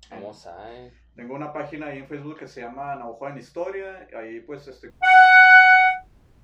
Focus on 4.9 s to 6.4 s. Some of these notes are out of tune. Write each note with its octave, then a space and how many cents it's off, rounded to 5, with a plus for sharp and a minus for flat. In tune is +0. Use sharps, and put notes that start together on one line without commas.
F#5 +10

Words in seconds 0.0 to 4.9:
Vamos a Tengo una página ahí en Facebook que se llama Navajo en Historia, ahí pues estoy